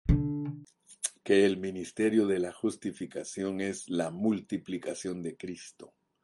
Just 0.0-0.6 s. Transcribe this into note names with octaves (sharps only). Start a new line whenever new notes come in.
D3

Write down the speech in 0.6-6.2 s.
que el ministerio de la justificación es la multiplicación de Cristo,